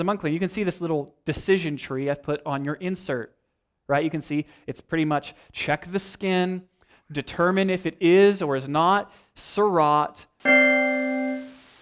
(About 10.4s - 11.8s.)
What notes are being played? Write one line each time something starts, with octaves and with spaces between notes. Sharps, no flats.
C4 D5 G6 C7